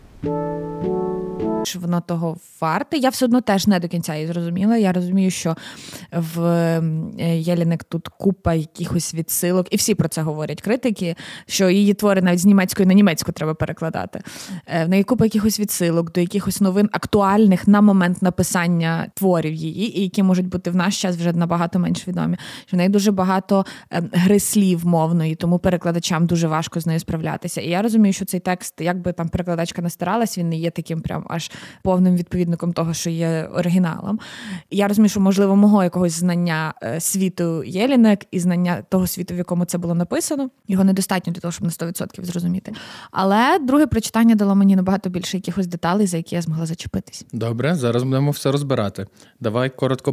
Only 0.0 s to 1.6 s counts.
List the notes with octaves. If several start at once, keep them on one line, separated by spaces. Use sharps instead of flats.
E3 D4 A4
F#3 A3 F#4 A4
A3 E4 A4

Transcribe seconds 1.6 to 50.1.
що воно того варте. Я все одно теж не до кінця її зрозуміла. Я розумію, що в е, тут купа якихось відсилок, і всі про це говорять критики, що її твори навіть з німецької на німецьку треба перекладати. Е, в неї купа якихось відсилок до якихось новин актуальних на момент написання творів її, і які можуть бути в наш час вже набагато менш відомі. Що в неї дуже багато гри слів мов мовної, тому перекладачам дуже важко з нею справлятися. І я розумію, що цей текст, якби там перекладачка не старалась, він не є таким прям аж повним відповідником того, що є оригіналом. І я розумію, що можливо мого якогось знання е, світу Єлінек і знання того світу, в якому це було написано. Його недостатньо для того, щоб на 100% зрозуміти. Але друге прочитання дало мені набагато більше якихось деталей, за які я змогла зачепитись. Добре, зараз будемо все розбирати. Давай коротко